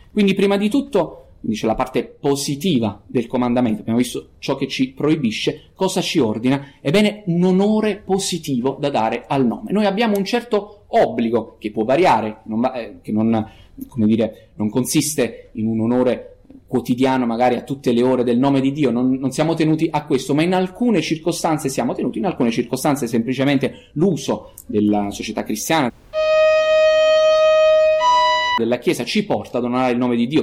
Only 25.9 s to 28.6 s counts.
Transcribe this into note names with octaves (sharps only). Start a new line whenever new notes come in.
D#5
B5